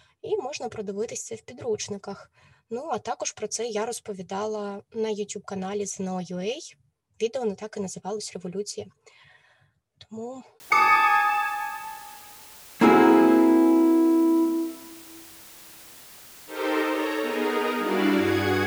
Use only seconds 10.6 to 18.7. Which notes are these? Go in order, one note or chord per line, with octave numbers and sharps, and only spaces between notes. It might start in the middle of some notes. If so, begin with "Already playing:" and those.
G#5 A5 D6 D#6 C#7
A#3 C4 E4 F#4 G#4
D#4 G4 A4 A#4 C5
A4 C#5 A#5
B3 D#4 G#4 A#4
G3 D4 E4 F#4 D5 F5
G2 F#4 G#4 F#5 G#6